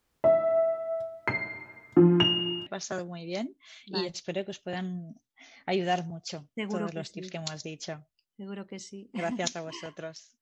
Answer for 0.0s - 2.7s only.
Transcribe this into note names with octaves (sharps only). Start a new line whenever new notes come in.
E5
C7
F3
F7